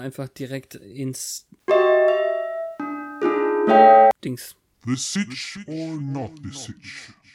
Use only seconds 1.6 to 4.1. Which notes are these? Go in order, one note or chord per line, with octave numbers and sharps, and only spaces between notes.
F#4 G4 D#5 E5
E5
D4
D4 D#4 F4 G#4
A3 A4 C#5 E5 G5 B6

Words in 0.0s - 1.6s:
einfach direkt ins